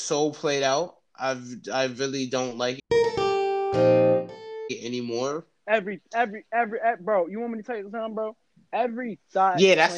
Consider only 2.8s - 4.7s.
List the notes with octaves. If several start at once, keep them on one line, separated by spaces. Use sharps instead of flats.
A#4
A4
G4
A#2 F3 C4 D#4
A4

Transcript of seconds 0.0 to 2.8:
so played out. I've I really don't like